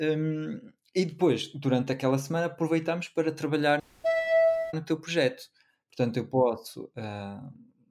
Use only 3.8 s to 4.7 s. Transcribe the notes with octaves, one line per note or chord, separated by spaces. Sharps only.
E5